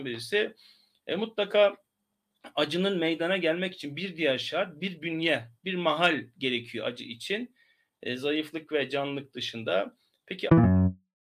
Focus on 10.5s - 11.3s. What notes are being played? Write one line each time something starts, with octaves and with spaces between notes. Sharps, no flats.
E3
A#2
F#2